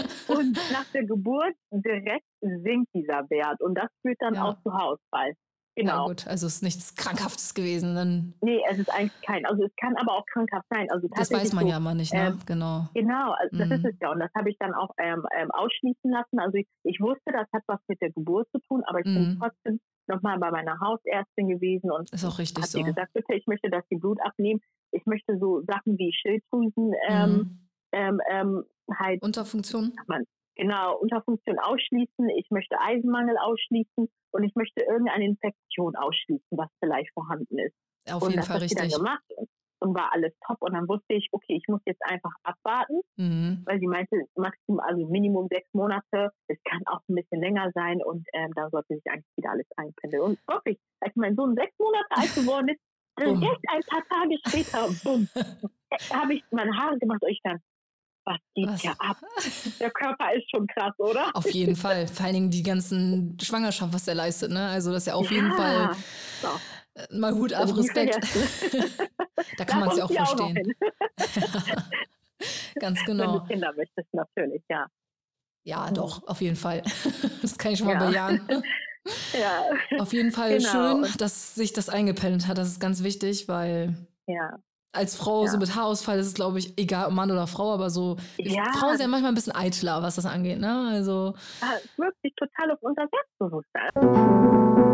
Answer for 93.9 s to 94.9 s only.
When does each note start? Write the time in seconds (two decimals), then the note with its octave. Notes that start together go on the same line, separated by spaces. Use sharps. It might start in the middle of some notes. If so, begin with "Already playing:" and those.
93.96 C#4
94.02 B2 B3
94.16 A3
94.26 B2 G3
94.42 B3
94.52 B2 A3
94.77 B2 B3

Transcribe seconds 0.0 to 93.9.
Und nach der Geburt direkt sinkt dieser Wert und das führt dann Ja. auch zu Haarausfall. Ja, Genau. gut, also es ist nichts Krankhaftes gewesen. Dann, nee, es ist eigentlich kein, also es kann aber auch krankhaft sein. Also das weiß man so, ja immer nicht, ne? ähm, genau. Genau, also das Mhm. ist es ja. Und das habe ich dann auch ähm, ähm, ausschließen lassen. Also ich, ich wusste, das hat was mit der Geburt zu tun, aber ich bin Mhm. trotzdem nochmal bei meiner Hausärztin gewesen und Ist auch richtig hat so. sie gesagt, bitte, ich möchte, dass sie Blut abnehmen. Ich möchte so Sachen wie Schilddrüsen ähm, Mhm. ähm, ähm, halt Unterfunktion? Genau Unterfunktion ausschließen. Ich möchte Eisenmangel ausschließen und ich möchte irgendeine Infektion ausschließen, was vielleicht vorhanden ist. Auf und jeden das Fall richtig. gemacht und war alles top. Und dann wusste ich, okay, ich muss jetzt einfach abwarten Mhm. weil sie meinte, maximal, also Minimum sechs Monate, es kann auch ein bisschen länger sein und ähm, da sollte sich eigentlich wieder alles einpendeln. Und wirklich, als mein Sohn sechs Monate alt geworden ist, direkt ein paar Tage später, bumm, habe ich meine Haare gemacht und ich dann, was geht Was? hier ab? Der Körper ist schon krass, oder? Auf jeden Fall. Vor allen Dingen die ganzen Schwangerschaft, was der leistet, ne? Also das ist ja auf jeden Ja. Fall So, äh, mal Hut ab, Respekt. da kann man es ja auch verstehen. hin. Ganz Wenn genau. du Kinder möchtest, natürlich, ja. Ja, doch, auf jeden Fall. Das kann ich schon mal Ja. bejahen. Ja, Auf jeden Fall Genau. schön, dass sich das eingependelt hat. Das ist ganz wichtig, weil ja. Als Frau Ja. so mit Haarausfall ist es, glaube ich, egal ob Mann oder Frau, aber so Ja. Frauen sind ja manchmal ein bisschen eitler, was das angeht, ne? Also Ah, Es wirkt sich total auf unser Selbstbewusstsein.